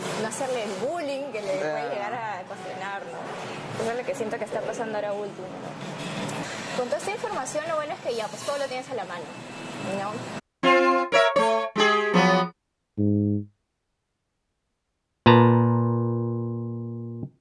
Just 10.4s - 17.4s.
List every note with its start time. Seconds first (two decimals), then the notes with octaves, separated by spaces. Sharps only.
10.63 C4 F4
11.12 A#4 C#5 E5
11.36 A3 C#5
11.76 G#3 G4 G#4
12.14 F3 F#3 B3
12.98 G#2
15.26 A#2 B4 A5 A#5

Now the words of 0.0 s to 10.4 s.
no hacerle el bullying que le puede llegar a ocasionar, ¿no? Eso es lo que siento que está pasando ahora último, ¿no? Con toda esta información, lo bueno es que ya, pues todo lo tienes a la mano, ¿no?